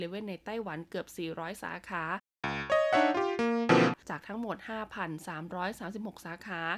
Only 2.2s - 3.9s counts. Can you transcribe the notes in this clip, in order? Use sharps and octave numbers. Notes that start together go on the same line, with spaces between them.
C#2
C#5 D#5
D4 D#4 C#5 E5 F#5
F4 G4
A#3
B2 D3 E3 F3 A#3 C4